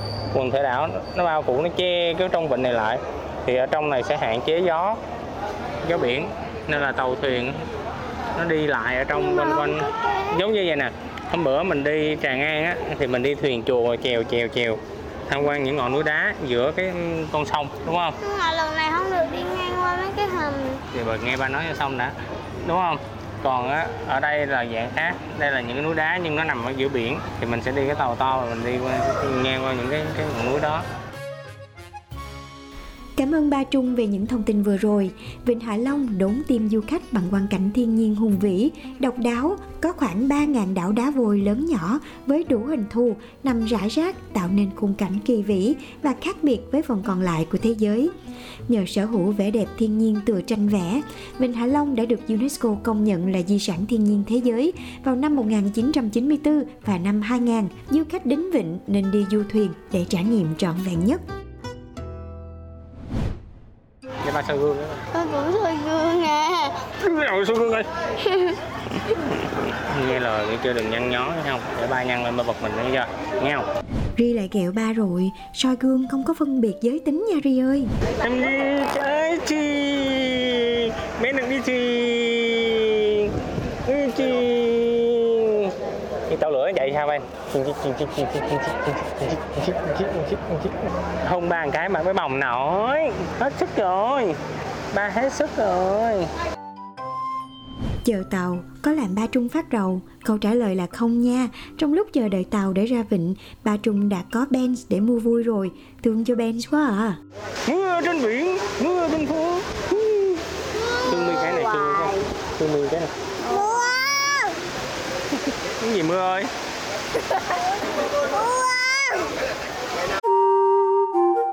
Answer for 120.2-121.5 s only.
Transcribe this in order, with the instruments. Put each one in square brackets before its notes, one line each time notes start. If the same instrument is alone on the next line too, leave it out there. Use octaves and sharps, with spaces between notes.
[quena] G4 A#4 [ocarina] A#5
[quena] F4 [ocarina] G5
[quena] A#4